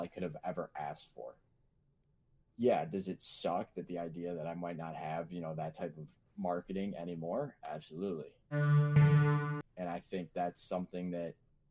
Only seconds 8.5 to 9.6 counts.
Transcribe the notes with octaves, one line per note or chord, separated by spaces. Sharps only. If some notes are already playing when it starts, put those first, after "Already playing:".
Already playing: D3
D3